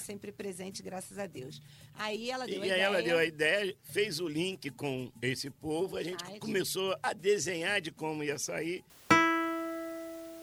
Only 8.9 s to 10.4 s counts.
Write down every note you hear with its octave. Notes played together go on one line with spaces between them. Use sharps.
E4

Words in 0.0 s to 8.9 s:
Sempre presente, graças a Deus. Aí ela deu E a aí ideia... ela deu a ideia, fez o link com esse povo, a gente Site. começou a desenhar de como ia sair.